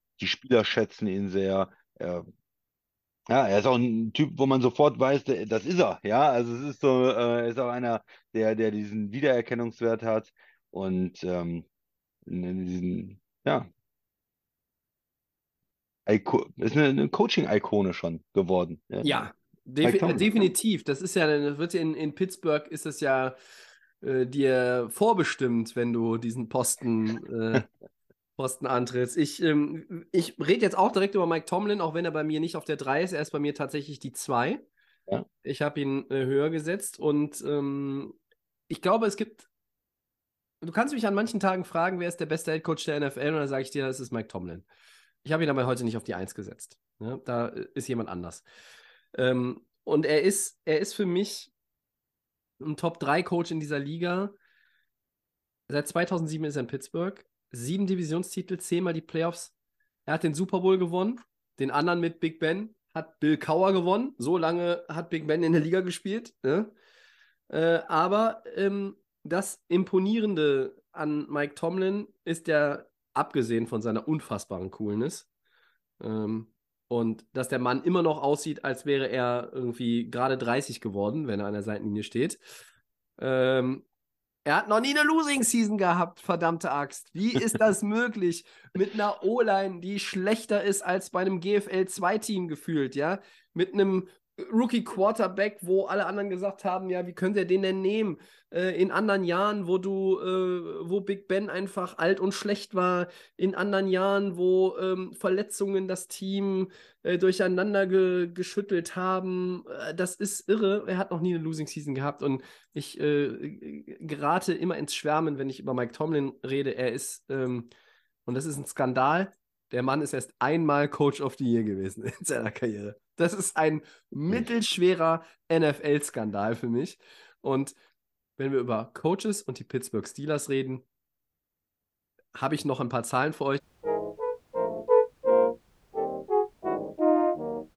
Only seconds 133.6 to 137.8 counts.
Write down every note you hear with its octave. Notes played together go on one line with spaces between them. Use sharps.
G#2 E3 G#3 G#4 A#4
A4 B4
A#1 G#2 F3 A3 A#4 C5
A4 B4
A#1 G#2 F3 A#3 A#4 C5
D#2 D#3 G3 C4 G4 A4
F#4 G#4
A1 G#2 D#3 G3 E4 F#4
D#4 F4
D#2 D#3 F#3 A#3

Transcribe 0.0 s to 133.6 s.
die Spieler schätzen ihn sehr. Er, ja, er ist auch ein Typ, wo man sofort weiß, das ist er. Ja, also es ist so, äh, er ist auch einer, der, der diesen Wiedererkennungswert hat und ähm, diesen, ja, Iko ist eine, eine Coaching-Ikone schon geworden. Ja, Ja, defi definitiv. Das ist ja, das wird ja in, in Pittsburgh ist es ja äh, dir vorbestimmt, wenn du diesen Posten, äh, Posten antrittst. Ich, ähm, ich rede jetzt auch direkt über Mike Tomlin, auch wenn er bei mir nicht auf der 3 ist. Er ist bei mir tatsächlich die 2. Ja. Ich habe ihn äh, höher gesetzt und ähm, ich glaube, es gibt. Du kannst mich an manchen Tagen fragen, wer ist der beste Headcoach der NFL, und dann sage ich dir, das ist Mike Tomlin. Ich habe ihn aber heute nicht auf die 1 gesetzt. Ja, da äh, ist jemand anders. Ähm, und er ist, er ist für mich ein Top-3-Coach in dieser Liga. Seit 2007 ist er in Pittsburgh. Sieben Divisionstitel, zehnmal die Playoffs. Er hat den Super Bowl gewonnen. Den anderen mit Big Ben hat Bill Cowher gewonnen. So lange hat Big Ben in der Liga gespielt. Ne? Äh, aber ähm, das Imponierende an Mike Tomlin ist ja, abgesehen von seiner unfassbaren Coolness, ähm, und dass der Mann immer noch aussieht, als wäre er irgendwie gerade 30 geworden, wenn er an der Seitenlinie steht. Ähm, er hat noch nie eine Losing Season gehabt, verdammte Axt. Wie ist das möglich? Mit einer O-Line, die schlechter ist als bei einem GFL 2-Team gefühlt, ja? Mit einem Rookie Quarterback, wo alle anderen gesagt haben, ja, wie könnt ihr den denn nehmen? Äh, in anderen Jahren, wo du, äh, wo Big Ben einfach alt und schlecht war, in anderen Jahren, wo ähm, Verletzungen das Team äh, durcheinander ge geschüttelt haben, äh, das ist irre. Er hat noch nie eine Losing Season gehabt und ich äh, gerate immer ins Schwärmen, wenn ich über Mike Tomlin rede. Er ist, ähm, und das ist ein Skandal. Der Mann ist erst einmal Coach of the Year gewesen in seiner Karriere. Das ist ein mittelschwerer NFL-Skandal für mich. Und wenn wir über Coaches und die Pittsburgh Steelers reden, habe ich noch ein paar Zahlen für euch.